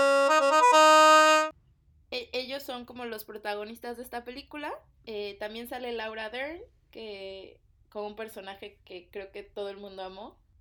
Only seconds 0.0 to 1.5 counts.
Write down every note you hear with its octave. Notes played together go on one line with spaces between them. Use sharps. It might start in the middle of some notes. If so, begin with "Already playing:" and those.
Already playing: C#4
D#4
C#4
D#4
B4
D#4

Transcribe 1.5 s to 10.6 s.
e, ellos son como los protagonistas de esta película. Eh, también sale Laura Dern, que con un personaje que creo que todo el mundo amó.